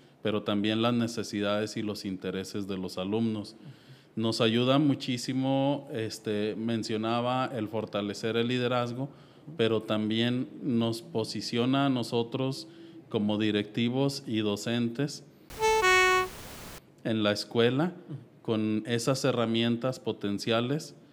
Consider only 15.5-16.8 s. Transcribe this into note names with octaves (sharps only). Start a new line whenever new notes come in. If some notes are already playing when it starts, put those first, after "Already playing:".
A4
F#4